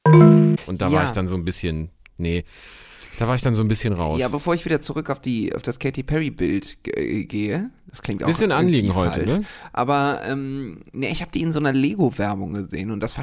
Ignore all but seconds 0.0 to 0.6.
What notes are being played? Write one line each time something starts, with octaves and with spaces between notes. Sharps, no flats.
D#3
F4
G#3